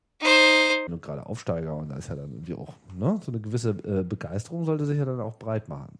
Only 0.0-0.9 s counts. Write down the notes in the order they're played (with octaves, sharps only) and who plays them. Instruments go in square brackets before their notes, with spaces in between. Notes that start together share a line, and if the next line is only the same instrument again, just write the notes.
[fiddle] D#4 C5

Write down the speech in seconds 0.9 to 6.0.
nun gerade Aufsteiger und da ist ja dann irgendwie auch, ne, so eine gewisse äh, Begeisterung sollte sich ja dann auch breit machen.